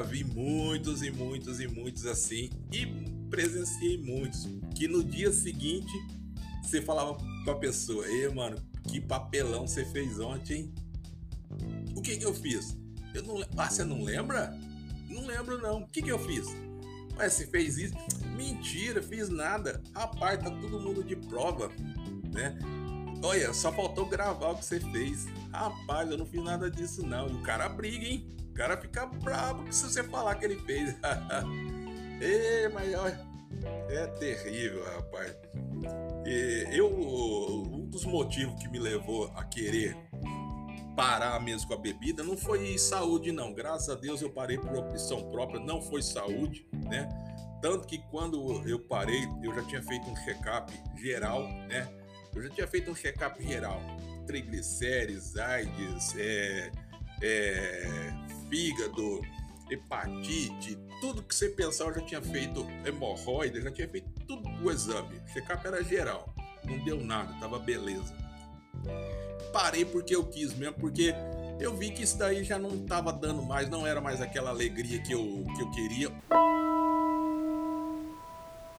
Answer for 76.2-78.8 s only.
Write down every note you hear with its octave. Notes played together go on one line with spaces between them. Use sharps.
D#4 E5 B5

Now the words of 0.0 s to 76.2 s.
vi muitos e muitos e muitos assim, e presenciei muitos, que no dia seguinte você falava pra pessoa, ei, mano, que papelão você fez ontem, hein? O que que eu fiz? Eu não, ah, você não lembra? Não lembro, não. O que, que eu fiz? Mas você fez isso? Mentira, fiz nada. Rapaz, tá todo mundo de prova, né? Olha, só faltou gravar o que você fez. Rapaz, eu não fiz nada disso, não. E o cara briga, hein? O cara fica bravo se você falar que ele fez. Ei, mas olha, é terrível, rapaz. E eu, um dos motivos que me levou a querer parar mesmo com a bebida não foi saúde, não. Graças a Deus eu parei por opção própria, não foi saúde, né? Tanto que quando eu parei, eu já tinha feito um check-up geral, né? Eu já tinha feito um check-up geral. Triglicérides, AIDS, é, é, fígado, hepatite, tudo que você pensar eu já tinha feito, hemorroida, já tinha feito tudo o exame. O check-up era geral, não deu nada, tava beleza parei porque eu quis mesmo, porque eu vi que isso daí já não estava dando mais, não era mais aquela alegria que eu, que eu queria.